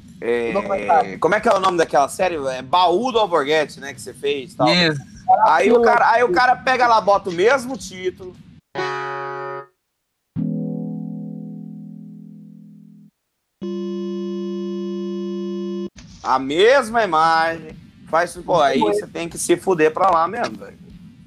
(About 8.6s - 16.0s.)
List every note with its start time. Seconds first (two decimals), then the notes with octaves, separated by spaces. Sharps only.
8.75 C#3 F#4
10.36 E3 G#3 B3 C#4
13.62 G3 F4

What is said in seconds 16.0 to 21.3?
a mesma imagem, faz. Pô, aí você tem que se fuder pra lá mesmo, velho.